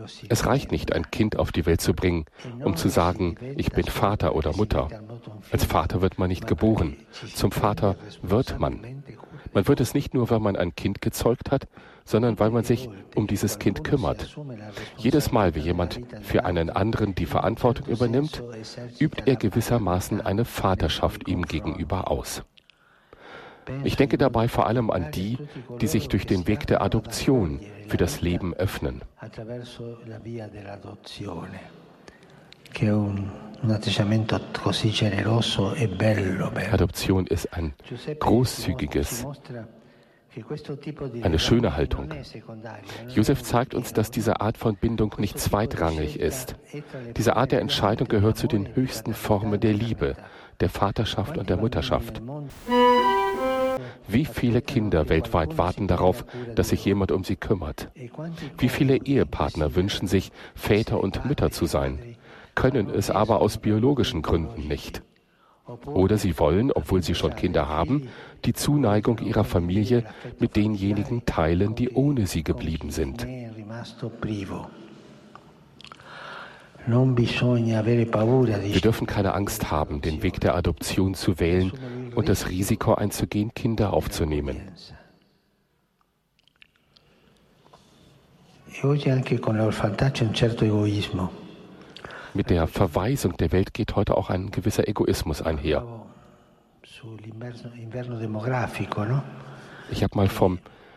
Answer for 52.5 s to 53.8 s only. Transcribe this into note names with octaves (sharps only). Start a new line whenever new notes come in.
B3 B5
G4
C4